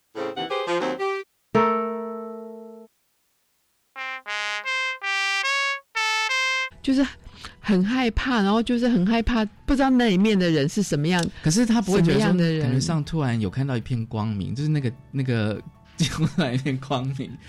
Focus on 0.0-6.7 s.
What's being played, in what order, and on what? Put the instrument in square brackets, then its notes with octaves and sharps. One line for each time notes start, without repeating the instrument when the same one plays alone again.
[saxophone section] A2 C#3 C4
D#2 C3 E3 F#5
G4 G#4 B4 C5
F3
D#2 F#3 C4 C5
G4
[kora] A3 A4 A#4
[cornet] C4
G#3
C5
G4
C#5
A4
C5